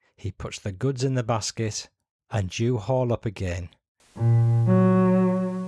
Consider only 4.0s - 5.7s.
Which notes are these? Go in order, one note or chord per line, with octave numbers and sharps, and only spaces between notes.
A#2
F#3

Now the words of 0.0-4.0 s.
he puts the goods in the basket, and you haul up again.